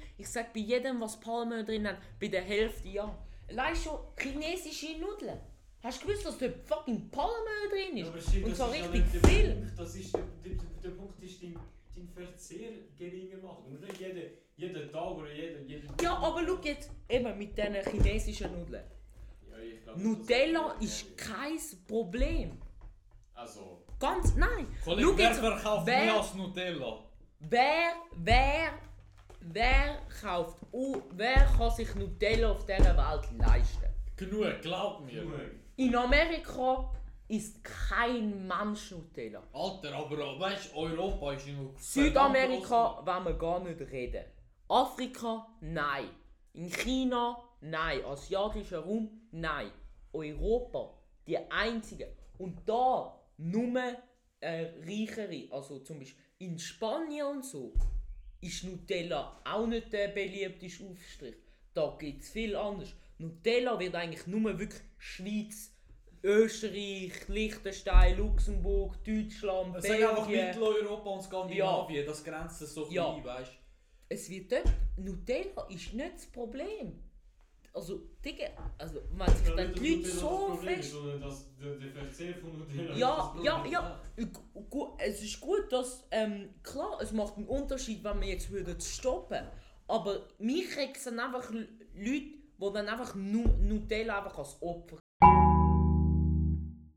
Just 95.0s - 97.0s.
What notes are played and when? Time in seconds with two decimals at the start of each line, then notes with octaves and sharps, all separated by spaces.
95.22 D#2 F#3 G#5 B5